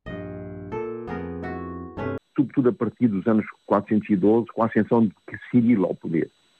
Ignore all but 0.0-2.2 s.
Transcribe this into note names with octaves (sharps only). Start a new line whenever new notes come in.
A#1 G2 D#5
A#2 A4
F2 B3 G#4 A#4
E4 F#4
G2 C3 A3 C#4 B4